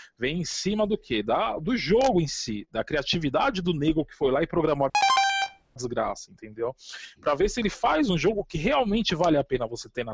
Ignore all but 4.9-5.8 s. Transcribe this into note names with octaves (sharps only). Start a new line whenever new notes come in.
G#5
G5
C6
G5